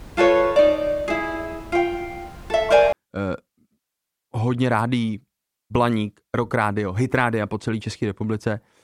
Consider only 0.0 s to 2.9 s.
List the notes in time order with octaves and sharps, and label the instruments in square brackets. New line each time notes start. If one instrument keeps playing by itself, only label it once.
[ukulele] F4 A4 B4 C#5
D#4 D5
E4 G#4
F4 G5
A4 E5
A#4 C5 D5 G#5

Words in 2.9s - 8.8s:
eh, hodně rádí, Blaník, Rock Radio, Hit Radio po celé České republice,